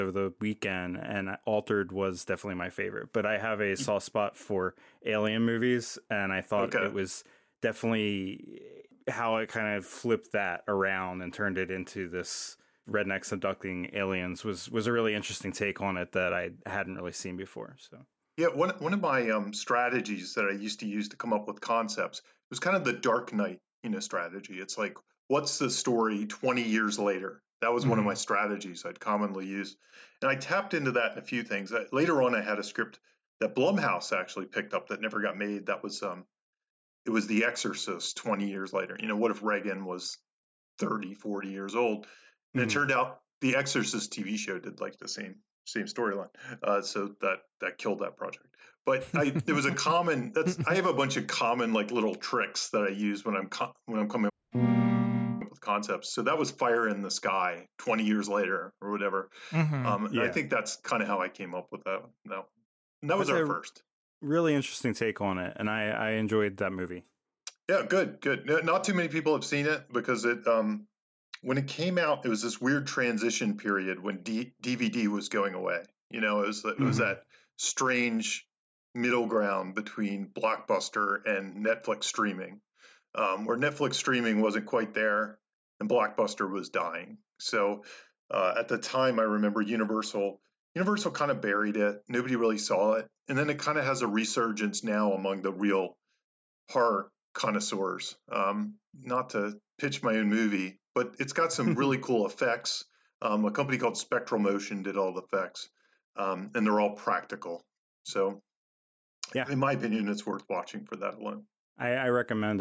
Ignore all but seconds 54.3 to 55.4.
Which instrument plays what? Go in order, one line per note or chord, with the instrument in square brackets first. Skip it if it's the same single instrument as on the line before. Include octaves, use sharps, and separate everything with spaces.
[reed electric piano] B2 [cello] G3 A#3